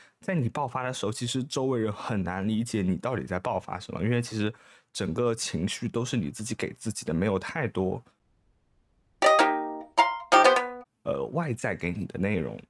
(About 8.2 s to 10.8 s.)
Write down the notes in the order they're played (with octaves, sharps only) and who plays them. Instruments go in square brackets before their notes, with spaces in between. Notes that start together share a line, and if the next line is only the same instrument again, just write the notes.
[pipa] G4 D5 D#5
A#3 D#4 G4
F5 A#5 C6
F3 D#4 G4
B3 G4 C5
B3